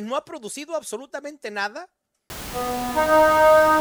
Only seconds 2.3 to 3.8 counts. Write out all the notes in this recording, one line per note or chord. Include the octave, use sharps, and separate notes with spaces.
B3
D#4